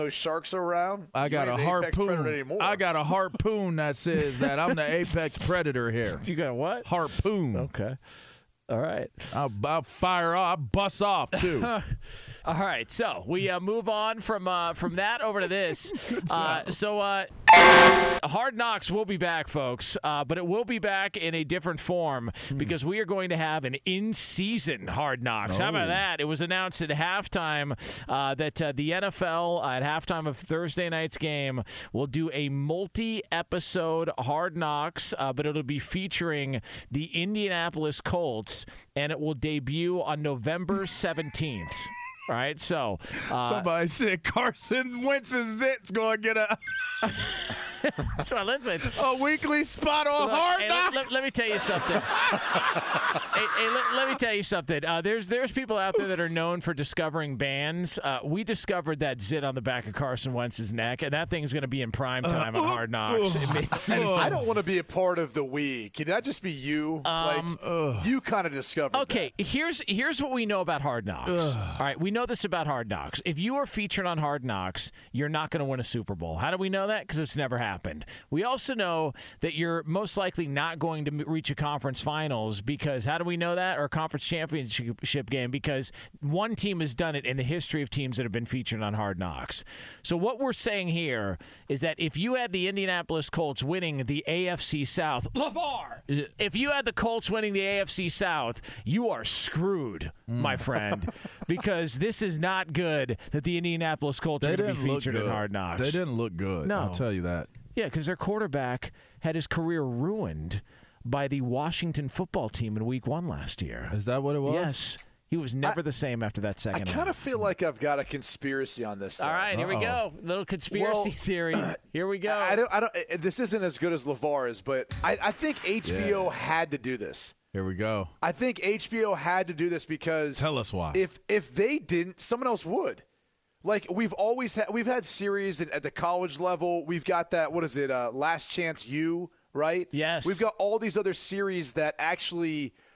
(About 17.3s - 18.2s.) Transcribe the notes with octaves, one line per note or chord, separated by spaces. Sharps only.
F#4 G4 C5 F5 A5